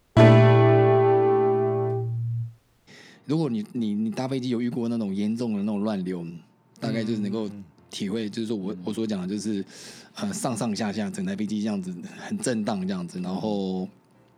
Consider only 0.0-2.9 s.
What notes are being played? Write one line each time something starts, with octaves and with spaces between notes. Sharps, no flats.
A#2 A3 D4 E4 G4